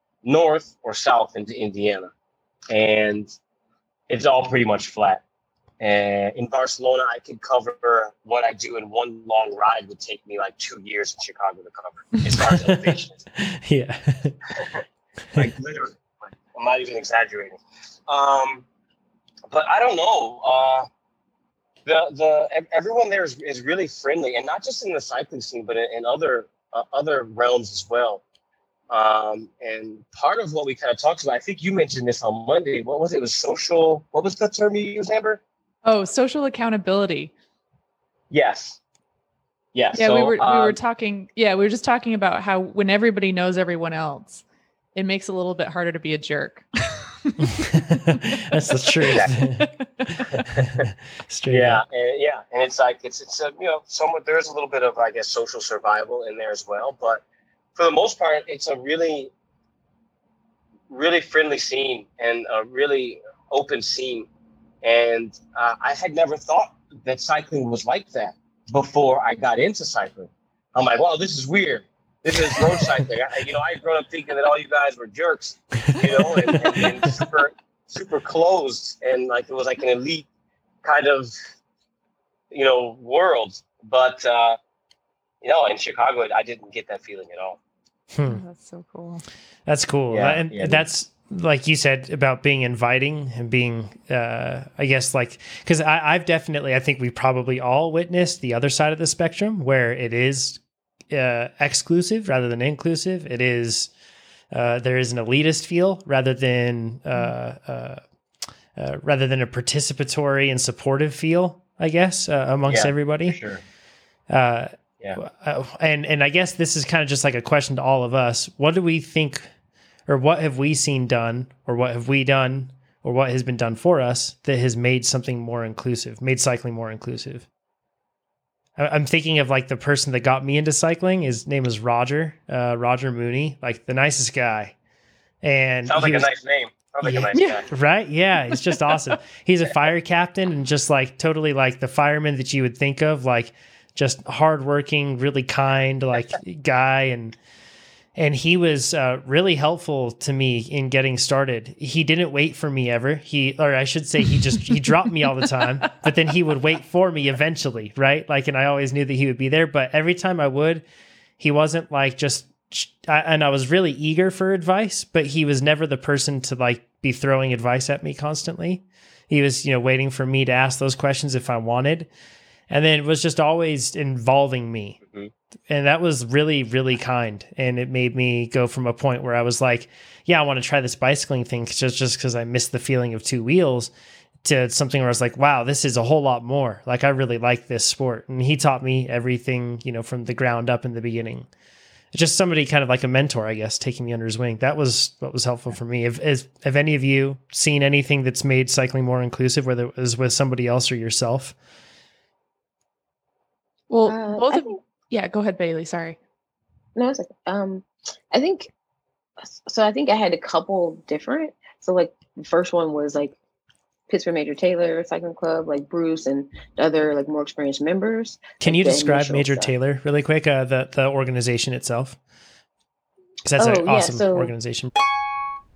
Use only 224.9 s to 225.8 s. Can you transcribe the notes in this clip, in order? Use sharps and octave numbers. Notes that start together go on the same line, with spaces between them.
G#5 C#6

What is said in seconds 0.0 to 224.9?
north, or south into Indiana, and it's all pretty much flat. And in Barcelona, I could cover what I do in one long ride would take me like two years in Chicago to cover as far as elevation. yeah. Like literally, like, I'm not even exaggerating. Um, but I don't know. Uh, the the everyone there is, is really friendly, and not just in the cycling scene, but in, in other uh, other realms as well. Um, and part of what we kind of talked about, I think you mentioned this on Monday. What was it? It was social. What was the term you used, Amber? Oh, social accountability. Yes. Yes. Yeah, we were we were um, talking. Yeah, we were just talking about how when everybody knows everyone else, it makes it a little bit harder to be a jerk. That's the truth. Straight yeah, up. and, yeah, and it's like it's it's a you know somewhat there's a little bit of I guess social survival in there as well, but for the most part, it's a really really friendly scene and a really open scene, and uh, I had never thought that cycling was like that before I got into cycling. I'm like, wow, this is weird. This is road cycling. I, you know, I had grown up thinking that all you guys were jerks, you know, and, and, and super super closed and like it was like an elite kind of you know world but uh you know in chicago i didn't get that feeling at all Hmm. That's so cool. That's cool. Yeah, and yeah. that's like you said about being inviting and being, uh, I guess, like, because I've definitely, I think we probably all witnessed the other side of the spectrum where it is uh, exclusive rather than inclusive. It is, uh, there is an elitist feel rather than, uh, uh, uh, rather than a participatory and supportive feel, I guess, uh, amongst Yeah, everybody. sure Uh, yeah uh, and and I guess this is kind of just like a question to all of us. What do we think, or what have we seen done, or what have we done, or what has been done for us that has made something more inclusive, made cycling more inclusive? I- I'm thinking of like the person that got me into cycling. His name is Roger, uh, Roger Mooney, like the nicest guy. And sounds like was- a nice name sounds like Yeah. a nice Yeah. guy right? Yeah, he's just awesome. He's a fire captain and just like totally like the fireman that you would think of, like just hardworking, really kind, like guy, and and he was uh, really helpful to me in getting started. He didn't wait for me ever. He, or I should say, he just he dropped me all the time, but then he would wait for me eventually, right? Like, and I always knew that he would be there. But every time I would, he wasn't like just I, and I was really eager for advice, but he was never the person to like be throwing advice at me constantly. He was, you know, waiting for me to ask those questions if I wanted. And then it was just always involving me. Mhm. And that was really, really kind. And it made me go from a point where I was like, yeah, I want to try this bicycling thing just just because I missed the feeling of two wheels to something where I was like, wow, this is a whole lot more. Like I really like this sport. And he taught me everything, you know, from the ground up in the beginning just somebody kind of like a mentor, I guess, taking me under his wing. That was what was helpful for me. If, if have any of you seen anything that's made cycling more inclusive, whether it was with somebody else or yourself? Well, Uh, both I of think- yeah. Go ahead, Bailey. Sorry. No, it's okay. Um, I think so. I think I had a couple different. So like the first one was like Pittsburgh Major Taylor Cycling Club, like Bruce and other like more experienced members. Can like, you describe Major stuff. Taylor really quick? Uh, the the organization itself, because that's Oh, an yeah, awesome so- organization.